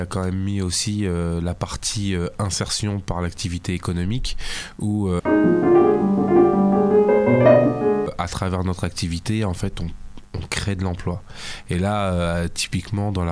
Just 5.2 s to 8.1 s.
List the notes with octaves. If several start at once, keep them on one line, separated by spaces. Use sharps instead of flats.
G#3 D#4
F3
D3 F4
G4
G#3
G#4
G3
D3
F4
D3 G4
G3
G#3 G4
G#3 G#4
G#3 C5
B2 C5
D5
D3 D#5
D3
G#3